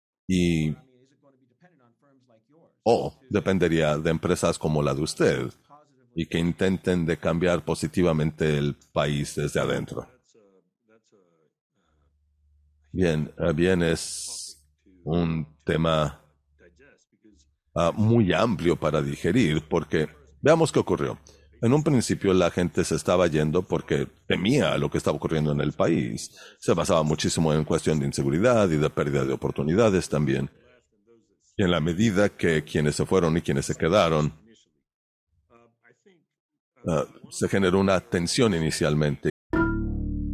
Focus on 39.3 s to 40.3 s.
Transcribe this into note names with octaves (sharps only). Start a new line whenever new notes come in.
D1 D3 E4 F6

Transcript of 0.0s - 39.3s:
Y o dependería de empresas como la de usted y que intenten de cambiar positivamente el país desde adentro. Bien, eh, bien es un tema ah, muy amplio para digerir porque veamos qué ocurrió. En un principio la gente se estaba yendo porque temía lo que estaba ocurriendo en el país. Se basaba muchísimo en cuestión de inseguridad y de pérdida de oportunidades también. Y en la medida que quienes se fueron y quienes se quedaron, uh, se generó una tensión inicialmente.